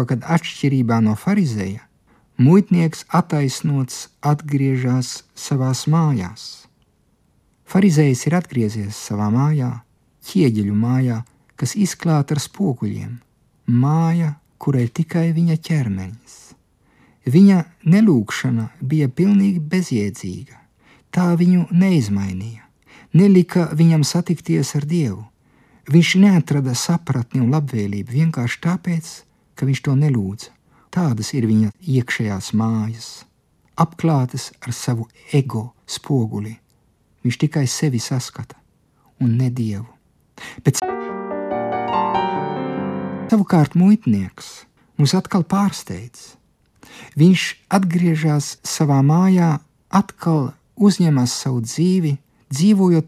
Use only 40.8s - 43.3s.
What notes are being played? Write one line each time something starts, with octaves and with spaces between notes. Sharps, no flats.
F#4
A#3 G4
G3
D4
A#2 D5 F#5
A#3 D5 F#5
A#5
G3 A5 C6
F#3 G5 A#5
D3
C4
G2
F#3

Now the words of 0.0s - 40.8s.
ka atšķirībā no farizēja, muitnieks attaisnots atgriežas savās mājās. Farizējs ir atgriezies savā mājā, ķieģeļu mājā, kas izklāta ar spoguļiem, māja, kurai tikai viņa ķermenis. Viņa nelūkšana bija pilnīgi bezjēdzīga, tā viņu neizmainīja, nelika viņam satikties ar Dievu. Viņš neatrada sapratni un labvēlību vienkārši tāpēc, ka viņš to nelūdza. Tādas ir viņa iekšējās mājas, apklātas ar savu ego spoguli. Viņš tikai sevi saskata un ne dievu. Bet